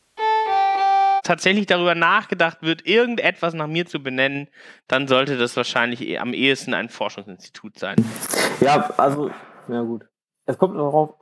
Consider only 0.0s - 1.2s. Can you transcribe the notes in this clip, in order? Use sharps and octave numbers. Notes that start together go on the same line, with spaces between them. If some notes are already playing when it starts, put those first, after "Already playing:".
A4
G4
G4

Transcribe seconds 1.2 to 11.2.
tatsächlich darüber nachgedacht wird, irgendetwas nach mir zu benennen, dann sollte das wahrscheinlich eh am ehesten ein Forschungsinstitut sein. Ja, also, ja gut. Es kommt darauf,